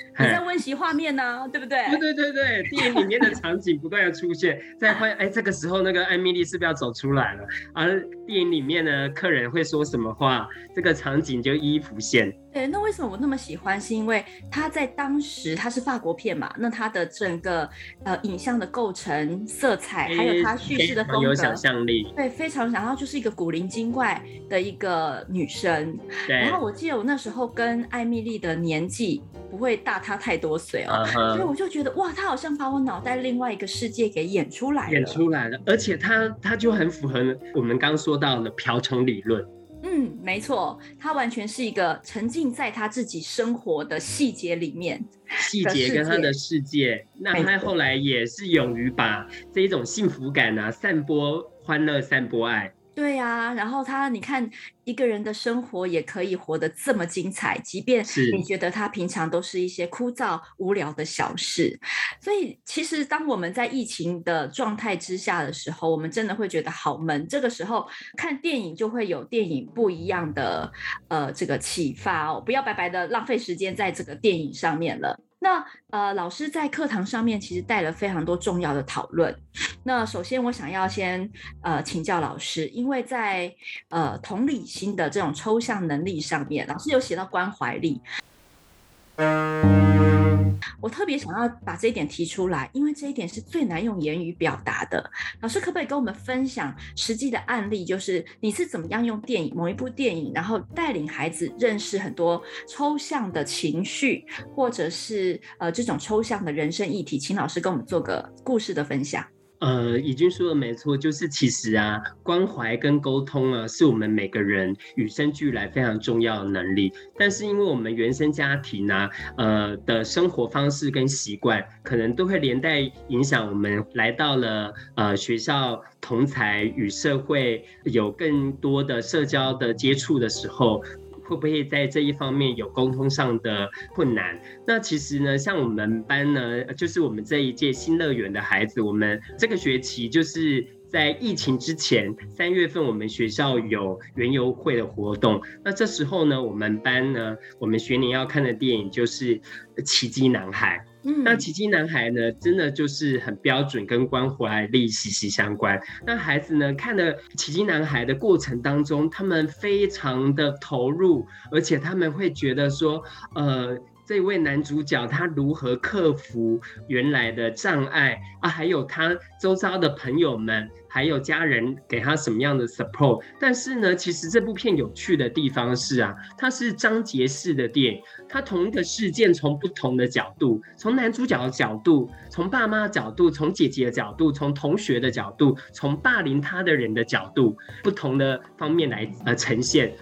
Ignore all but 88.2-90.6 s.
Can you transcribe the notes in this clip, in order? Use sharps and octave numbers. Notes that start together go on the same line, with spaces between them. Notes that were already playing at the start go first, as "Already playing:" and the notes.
D#3
G2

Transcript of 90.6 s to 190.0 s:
我特别想要把这一点提出来，因为这一点是最难用言语表达的。老师可不可以跟我们分享实际的案例，就是你是怎么样用电影某一部电影，然后带领孩子认识很多抽象的情绪，或者是呃这种抽象的人生议题？请老师跟我做个故事的分享。呃，已经说的没错，就是其实啊，关怀跟沟通啊，是我们每个人与生俱来非常重要的能力。但是因为我们原生家庭啊，呃的生活方式跟习惯，可能都会连带影响我们来到了呃学校同才与社会有更多的社交的接触的时候。会不会在这一方面有沟通上的困难？那其实呢，像我们班呢，就是我们这一届新乐园的孩子，我们这个学期就是在疫情之前三月份，我们学校有园游会的活动。那这时候呢，我们班呢，我们学年要看的电影就是《奇迹男孩》。那奇迹男孩呢，真的就是很标准，跟关怀力息息相关。那孩子呢，看了奇迹男孩的过程当中，他们非常的投入，而且他们会觉得说，呃。这位男主角他如何克服原来的障碍啊，还有他周遭的朋友们，还有家人给他什么样的 support。但是呢，其实这部片有趣的地方是啊，它是章节式的电影，它同一个事件从不同的角度，从男主角的角度，从爸妈的角度，从姐姐的角度，从同学的角度，从霸凌他的人的角度，不同的方面来呃呈现。